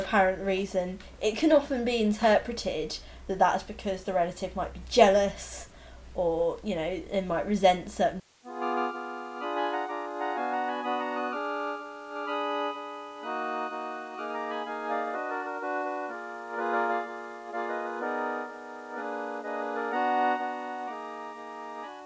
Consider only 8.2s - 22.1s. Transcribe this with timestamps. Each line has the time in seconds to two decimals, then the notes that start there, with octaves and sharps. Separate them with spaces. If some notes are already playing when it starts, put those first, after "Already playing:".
8.45 B3 F4 G#4
8.61 D6 F6
8.76 D6 F6
8.93 B3 F4 G#4
9.40 D4 F4 G#4 B5 D#6
9.56 G#5 B5
9.72 F#5 A#5
9.88 D4 F4 G#4 A#5 D6
10.20 F#5 A#5
10.36 B3 D4 F#4 F5 G#5
10.52 F#5 A#5
10.67 G#5 B5
10.84 B3 D4 F#4 B5 D#6
11.00 F#5 A#5
11.16 D#6 F#6
11.32 D4 G#4 D6 F6
11.79 D4 G#4
12.15 D6
12.27 D4 G#4 B5 D#6
12.74 D4 G#4
13.22 A#3 D#4 F#4 D#6 F#6
13.71 A#3 D#4 F#4
14.18 A#3 D#4 G#4 D6 F6
14.29 D#6
14.34 A#5 D6
14.50 G#5 B5
14.66 A#3 D#4 G#4 F5 G#5
14.90 D5 F5
15.06 D5
15.13 D4 F#4 B4 D#5
15.29 A#4 D5
15.45 A#4
15.61 D4 F#4 B4
15.85 B4
16.09 A#3 F4 G#4 A#4 D5
16.56 A#3 F4 G#4 B4
16.73 A#4 D5
16.89 D5 F5
17.04 A#3 F4 G#4
17.52 A#3 F4 G#4 D5 F5
17.68 B4 D#5
17.85 B4
18.00 B3 D#4 G#4 A#4 D5
18.48 B3 D#4 G#4
18.96 A#3 D4 G#4 B4
19.43 A#3 D4 G#4 B4 D#5
19.59 B4
19.75 A#4 D5
19.91 B3 D4 F#4 F#5 A#5
20.39 B3 D4 F#4
20.86 A#3 D#4 G#4 A#5 D6
21.34 A#3 D#4 G#4
21.82 D4 F#4 G#5 B5